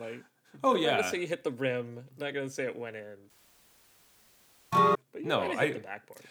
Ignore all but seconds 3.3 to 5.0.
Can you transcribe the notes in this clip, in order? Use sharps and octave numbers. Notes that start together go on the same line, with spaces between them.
F3 G3 G#3 C#6